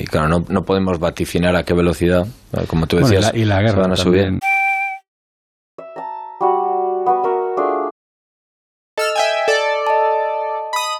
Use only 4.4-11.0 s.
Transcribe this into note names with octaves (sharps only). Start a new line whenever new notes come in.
G5
E5
A5 A#5
G3 F#4 F#5
B3 F#4 B4 C#6
F#4 A#4 E5
A3 D4 F4 G#4
A4 D#5 E6 F6
E5 G5 G#5
A4 D5
D#5 A5
B5 D#6